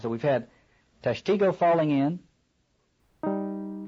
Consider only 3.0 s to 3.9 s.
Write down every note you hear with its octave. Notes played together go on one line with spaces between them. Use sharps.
G3 D#4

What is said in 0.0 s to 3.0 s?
So we've had Tashtego falling in,